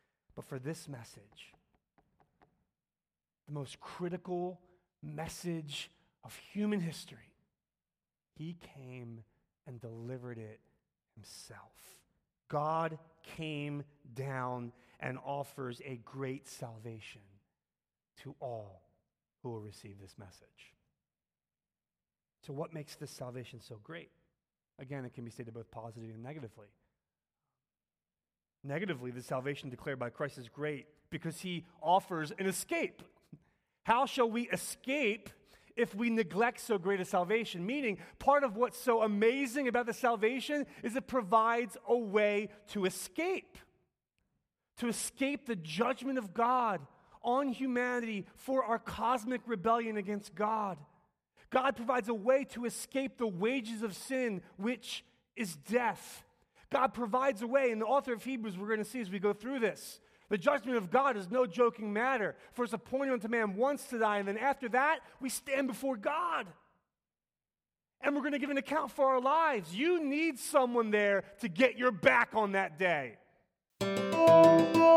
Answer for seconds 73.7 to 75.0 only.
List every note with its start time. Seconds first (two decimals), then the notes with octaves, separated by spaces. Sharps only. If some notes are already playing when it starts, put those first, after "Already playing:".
73.81 G3
73.97 C4
74.12 E4
74.27 E3
74.44 G3
74.59 C4
74.74 E4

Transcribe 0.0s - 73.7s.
but for this message, the most critical message of human history, he came and delivered it himself. God came down and offers a great salvation to all who will receive this message. So, what makes this salvation so great? Again, it can be stated both positively and negatively. Negatively, the salvation declared by Christ is great because he offers an escape how shall we escape if we neglect so great a salvation? Meaning, part of what's so amazing about the salvation is it provides a way to escape, to escape the judgment of God on humanity for our cosmic rebellion against God. God provides a way to escape the wages of sin, which is death. God provides a way, and the author of Hebrews, we're going to see as we go through this, the judgment of God is no joking matter, for it's appointed unto man once to die, and then after that, we stand before God. And we're going to give an account for our lives. You need someone there to get your back on that day.